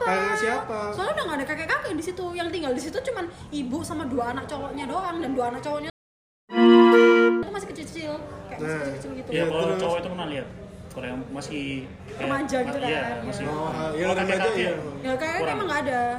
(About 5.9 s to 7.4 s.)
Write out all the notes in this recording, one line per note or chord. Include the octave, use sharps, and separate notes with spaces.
A#3 F4 B5
A#4